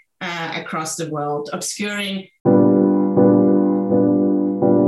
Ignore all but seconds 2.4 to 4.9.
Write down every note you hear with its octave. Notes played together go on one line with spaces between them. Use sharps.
A#2 G3 B3 D4
A#2 G3 B3 D4
A#2 G3 B3 D4
A#2 G3 B3 D4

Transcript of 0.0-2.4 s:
uh, across the world, obscuring